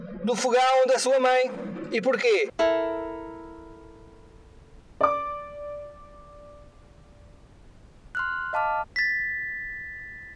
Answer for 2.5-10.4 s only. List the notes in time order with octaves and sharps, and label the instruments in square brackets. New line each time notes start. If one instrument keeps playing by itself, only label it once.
[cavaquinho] E4 A4 A#4
[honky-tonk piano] D5 D6
[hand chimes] C6 F6 F#6
D#5 F5 A5 D6 F6
[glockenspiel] A6 B6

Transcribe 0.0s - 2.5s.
do fogão da sua mãe. E porquê?